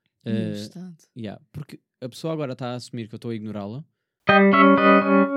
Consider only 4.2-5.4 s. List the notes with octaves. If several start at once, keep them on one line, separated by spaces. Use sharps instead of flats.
G3 D#5 G5
C#4 C#5 E5
G3 B4 D#5
C#4